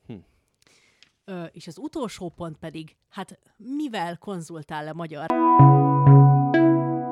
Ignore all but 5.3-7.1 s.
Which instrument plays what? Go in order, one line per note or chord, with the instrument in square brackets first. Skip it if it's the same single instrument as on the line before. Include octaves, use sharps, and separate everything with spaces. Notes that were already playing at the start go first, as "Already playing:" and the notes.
Already playing: [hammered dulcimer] B3 [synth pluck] E4
[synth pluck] C#3
C#3
E4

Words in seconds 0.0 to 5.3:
Hm. És az utolsó pont pedig, hát mivel konzultál le magyar